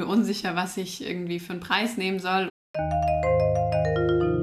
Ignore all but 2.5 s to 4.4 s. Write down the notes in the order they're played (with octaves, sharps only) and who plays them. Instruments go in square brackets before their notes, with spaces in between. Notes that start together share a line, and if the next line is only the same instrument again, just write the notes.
[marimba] D#2 D#3 D#5
F5
F5
D#5
G#2 D#3 C5
D#5
F5
D#2 D#3 D#5
A#4
F4
F4
C3 F3 D#4